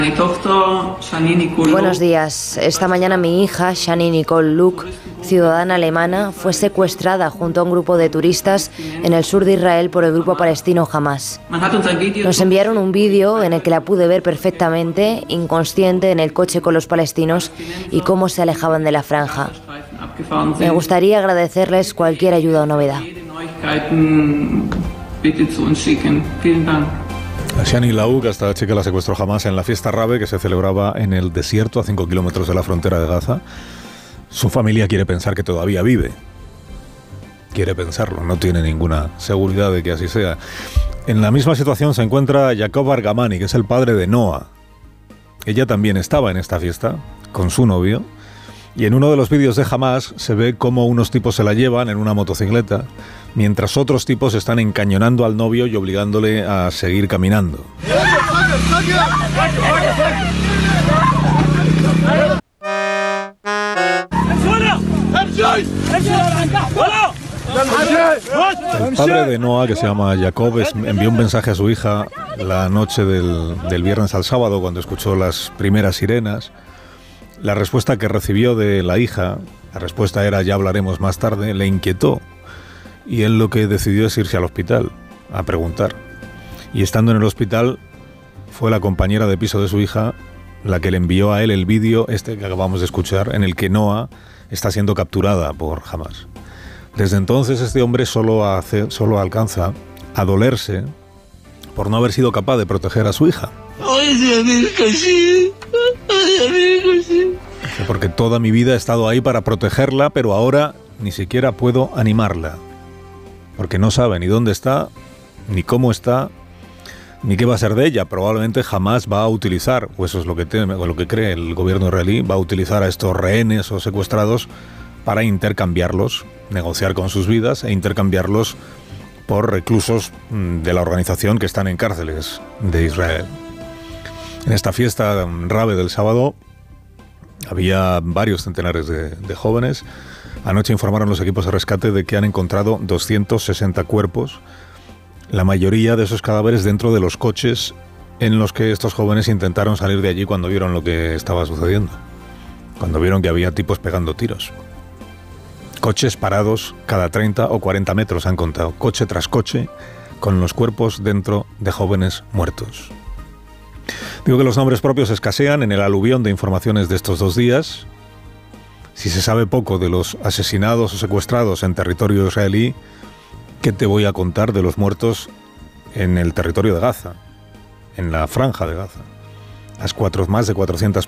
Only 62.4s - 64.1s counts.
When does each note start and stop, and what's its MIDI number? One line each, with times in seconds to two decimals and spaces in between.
62.63 63.25 55
62.63 63.25 75
63.46 63.74 56
63.76 63.99 53
63.76 63.99 66
63.76 63.99 73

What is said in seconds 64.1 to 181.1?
El padre de Noah, que se llama Jacob, envió un mensaje a su hija la noche del, del, viernes al sábado, cuando escuchó las primeras sirenas. La respuesta que recibió de la hija, la respuesta era ya hablaremos más tarde, le inquietó. Y él lo que decidió es irse al hospital a preguntar. Y estando en el hospital, fue la compañera de piso de su hija la que le envió a él el vídeo este que acabamos de escuchar, en el que Noah está siendo capturada por Hamas. Desde entonces este hombre solo, hace, solo alcanza a dolerse por no haber sido capaz de proteger a su hija. Porque toda mi vida he estado ahí para protegerla, pero ahora ni siquiera puedo animarla. Porque no sabe ni dónde está, ni cómo está, ni qué va a ser de ella. Probablemente jamás va a utilizar, o eso es lo que, teme, lo que cree el gobierno israelí, va a utilizar a estos rehenes o secuestrados para intercambiarlos, negociar con sus vidas e intercambiarlos por reclusos mm, de la organización que están en cárceles de Israel. En esta fiesta mm, rave del sábado había varios centenares de, jóvenes. Anoche informaron los equipos de rescate de que han encontrado 260 cuerpos, la mayoría de esos cadáveres dentro de los coches en los que estos jóvenes intentaron salir de allí cuando vieron lo que estaba sucediendo, cuando vieron que había tipos pegando tiros. Coches parados cada 30 o 40 metros han contado, coche tras coche, con los cuerpos dentro de jóvenes muertos. Digo que los nombres propios escasean en el aluvión de informaciones de estos dos días. Si se sabe poco de los asesinados o secuestrados en territorio israelí, ¿qué te voy a contar de los muertos en el territorio de Gaza, en la franja de Gaza? Las cuatro, más de 400